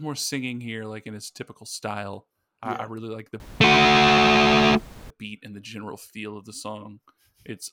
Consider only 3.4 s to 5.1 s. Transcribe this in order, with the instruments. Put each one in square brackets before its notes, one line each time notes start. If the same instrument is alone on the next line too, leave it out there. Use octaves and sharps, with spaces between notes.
[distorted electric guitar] A3 F#4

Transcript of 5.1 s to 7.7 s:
beat and the general feel of the song. It's